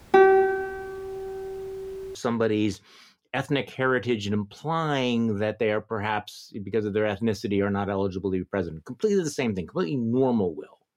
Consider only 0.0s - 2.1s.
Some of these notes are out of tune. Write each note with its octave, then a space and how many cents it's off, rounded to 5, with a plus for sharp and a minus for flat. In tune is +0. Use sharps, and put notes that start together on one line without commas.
G4 -35